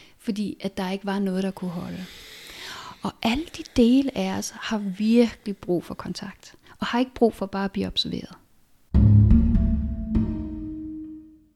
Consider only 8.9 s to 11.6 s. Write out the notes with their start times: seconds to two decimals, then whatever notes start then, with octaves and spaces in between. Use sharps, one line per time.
8.94 C#2 G#2
9.30 A#3
9.55 A3
10.15 D#4